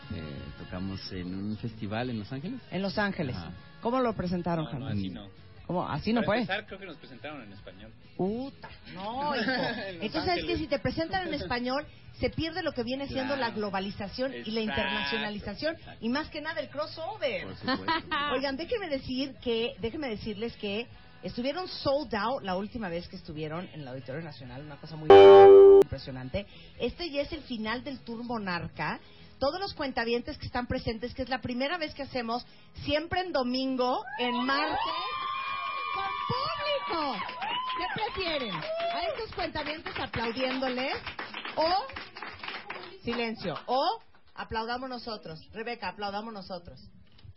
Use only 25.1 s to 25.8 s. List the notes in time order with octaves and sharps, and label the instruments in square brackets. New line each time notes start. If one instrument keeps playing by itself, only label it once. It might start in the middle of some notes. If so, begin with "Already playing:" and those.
Already playing: [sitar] G2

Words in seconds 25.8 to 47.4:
impresionante. Este ya es el final del Tour Monarca. Todos los cuentavientes que están presentes, que es la primera vez que hacemos, siempre en domingo, en martes, con público. ¿Qué prefieren? ¿A estos cuentavientes aplaudiéndoles o silencio? O aplaudamos nosotros. Rebeca, aplaudamos nosotros.